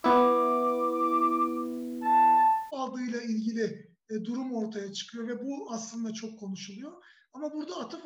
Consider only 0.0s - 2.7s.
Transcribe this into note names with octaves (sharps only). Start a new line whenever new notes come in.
B3 E4 D6
A5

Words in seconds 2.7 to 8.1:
aldığıyla ilgili e, durum ortaya çıkıyor ve bu aslında çok konuşuluyor. Ama burada atıf